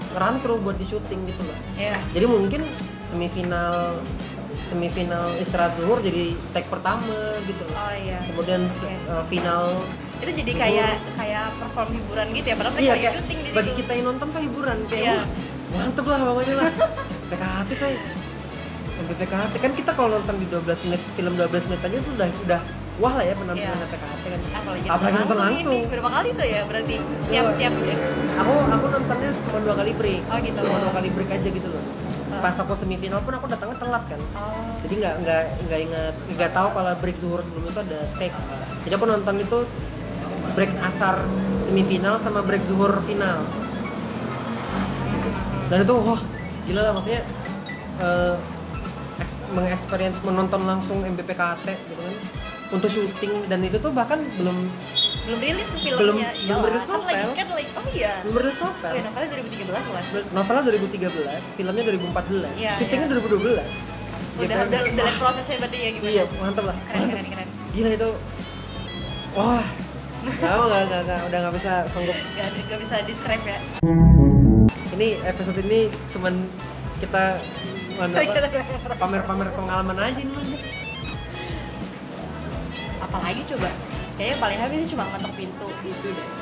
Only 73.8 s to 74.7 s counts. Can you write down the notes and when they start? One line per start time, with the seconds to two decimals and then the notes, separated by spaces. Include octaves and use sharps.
73.83 E3
74.00 C2
74.18 C#3
74.30 B1
74.45 A2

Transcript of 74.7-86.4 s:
ini episode ini cuman kita pamer-pamer pengalaman aja nih. Apalagi coba? Kayaknya paling habis sih cuma ngetok pintu gitu deh.